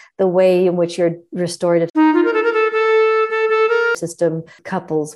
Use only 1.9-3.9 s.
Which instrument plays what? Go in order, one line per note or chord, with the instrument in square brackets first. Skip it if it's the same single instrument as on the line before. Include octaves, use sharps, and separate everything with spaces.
[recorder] D#4
F4
A#4
A4
A#4
A4
A4
A4
A4
A#4